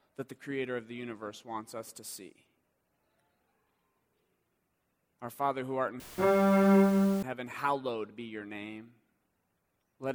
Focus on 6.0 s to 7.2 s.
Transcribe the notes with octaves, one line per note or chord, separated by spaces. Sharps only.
G3